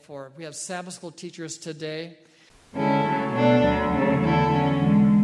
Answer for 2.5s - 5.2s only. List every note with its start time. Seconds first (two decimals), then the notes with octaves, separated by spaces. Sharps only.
2.74 D3 G#3 C#4 E4 A4
3.03 C#3 F#3 A3
3.32 B2 A3 D4 A4
3.61 D2 D3 F#3
3.91 C#3 F#3 A3
4.20 E2 D3 A3 E4 A4
4.50 D3 F#3 C#4
4.79 E2 D3 G#3